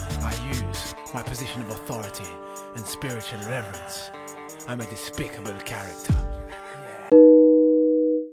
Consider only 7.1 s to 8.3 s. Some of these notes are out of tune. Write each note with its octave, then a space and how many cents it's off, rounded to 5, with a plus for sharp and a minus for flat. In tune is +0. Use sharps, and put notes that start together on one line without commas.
D#4 +0 B4 -25